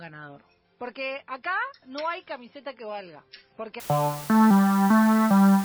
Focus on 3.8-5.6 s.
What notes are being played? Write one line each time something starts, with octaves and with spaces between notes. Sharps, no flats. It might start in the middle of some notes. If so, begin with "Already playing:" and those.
D3
A3
G3
A3
G3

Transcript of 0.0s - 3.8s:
ganador. Porque acá no hay camiseta que valga. Porque